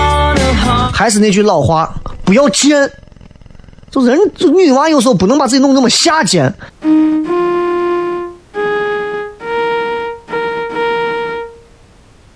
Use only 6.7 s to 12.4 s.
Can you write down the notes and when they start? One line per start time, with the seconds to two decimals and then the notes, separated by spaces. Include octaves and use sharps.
6.83 D#4
7.26 F4
8.57 G#4
9.43 A#4
10.29 A#4
10.72 A#4